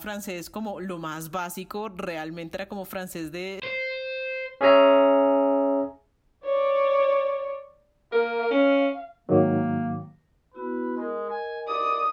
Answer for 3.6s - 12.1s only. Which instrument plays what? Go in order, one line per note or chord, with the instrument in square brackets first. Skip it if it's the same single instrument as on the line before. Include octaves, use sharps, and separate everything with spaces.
[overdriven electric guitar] C5
[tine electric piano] C#4 G#4 E5 G#5 A#5
[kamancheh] C#5 D5
[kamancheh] A#3 [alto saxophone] A#4
[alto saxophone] C#4 [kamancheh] F5
[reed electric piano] G#2 D#3 F#3 [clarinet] A#3
[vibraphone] B3 E4 F#4 [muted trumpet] B4
[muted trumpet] G#3 [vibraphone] A#4 D#5
[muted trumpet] G#5
[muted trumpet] D5 [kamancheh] D#6